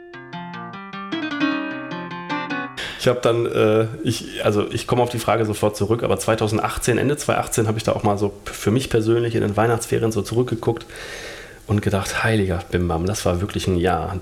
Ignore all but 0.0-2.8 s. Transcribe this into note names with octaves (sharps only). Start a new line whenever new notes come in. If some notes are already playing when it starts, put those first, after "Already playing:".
Already playing: F4
C3
F3
A#2
G3
G3
A#2 E4
D#4
A#2 D4
C#4 D#4
G3
C3
F3
F3
C3 C4 D4
C3 B3 C#4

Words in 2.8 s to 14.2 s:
ich habe dann, äh, ich, also ich komme auf die Frage sofort zurück, aber 2018, Ende 2018 habe ich da auch mal so für mich persönlich in den Weihnachtsferien so zurückgeguckt und gedacht, heiliger Bimbam, das war wirklich ein Jahr.